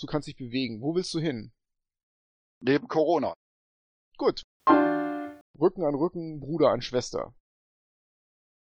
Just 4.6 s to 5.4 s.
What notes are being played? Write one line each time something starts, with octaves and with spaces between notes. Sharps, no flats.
D4 F4 F#4 G5 A5 C6